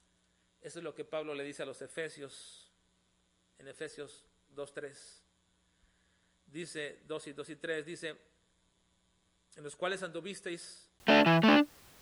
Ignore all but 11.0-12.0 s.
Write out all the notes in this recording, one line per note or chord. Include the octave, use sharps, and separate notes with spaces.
A3 D4
E3
A3 D4